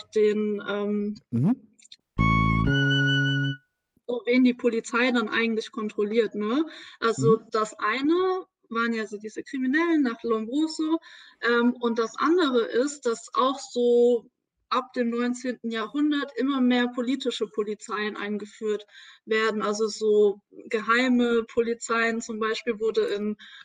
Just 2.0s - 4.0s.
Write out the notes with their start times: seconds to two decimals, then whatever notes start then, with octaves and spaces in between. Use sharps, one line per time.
2.19 A1 C#6
2.67 C#3 F#6